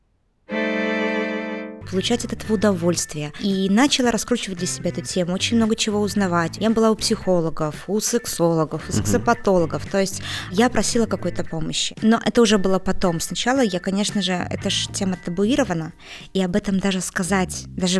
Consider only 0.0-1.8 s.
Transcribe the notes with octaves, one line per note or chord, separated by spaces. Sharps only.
G3 A3 D#4 A4 C5 D5